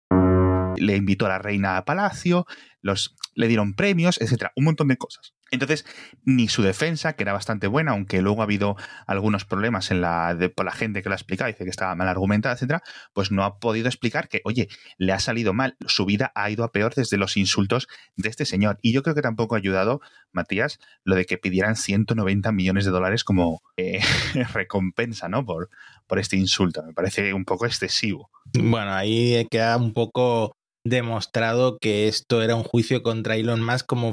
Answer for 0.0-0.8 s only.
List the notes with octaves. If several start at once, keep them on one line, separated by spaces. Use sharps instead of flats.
F#2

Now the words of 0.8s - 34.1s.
invitó a la reina a Palacio, le dieron premios, etcétera, un montón de cosas. Entonces, ni su defensa, que era bastante buena, aunque luego ha habido algunos problemas en la, de, por la gente que lo ha explicado, dice que estaba mal argumentada, etcétera, pues no ha podido explicar que, oye, le ha salido mal, su vida ha ido a peor desde los insultos de este señor. Y yo creo que tampoco ha ayudado, Matías, lo de que pidieran 190 millones de dólares como eh, recompensa, ¿no? Por, por este insulto. Me parece un poco excesivo. Bueno, ahí queda un poco demostrado que esto era un juicio contra Elon Musk como